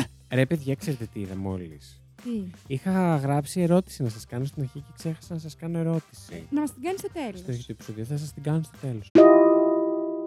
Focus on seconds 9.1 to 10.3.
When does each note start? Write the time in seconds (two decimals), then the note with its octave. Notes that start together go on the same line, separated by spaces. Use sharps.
9.15 E4 F4 G4 D#5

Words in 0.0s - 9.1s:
ρε παιδιά, ξέρετε τι είδα μόλις; Τι; Είχα γράψει ερώτηση να σας κάνω στην αρχή και ξέχασα να σας κάνω ερώτηση. Να μας την κάνεις στο στο τέλος. αρχή του επεισοδίου. Θα σας την κάνω στο τέλος.